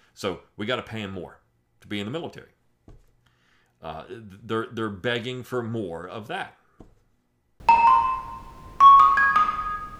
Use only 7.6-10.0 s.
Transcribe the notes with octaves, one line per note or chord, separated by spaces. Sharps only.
A#5
C6
C#6
D#6
G#6
D#6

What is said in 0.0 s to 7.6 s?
So we got to pay them more to be in the military. Uh, they're they're begging for more of that.